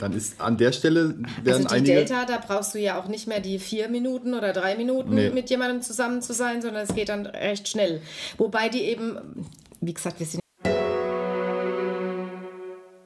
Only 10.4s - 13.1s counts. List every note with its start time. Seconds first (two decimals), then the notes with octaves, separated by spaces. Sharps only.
10.65 F#3 B3 G#4 B4 C5 E5
11.66 G4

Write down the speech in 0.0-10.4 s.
dann ist an der Stelle werden Also die. Delta, da brauchst du ja auch nicht mehr die vier Minuten oder drei Minuten Nee. mit jemandem zusammen zu sein, sondern es geht dann recht schnell. Wobei die eben, wie gesagt, wir sind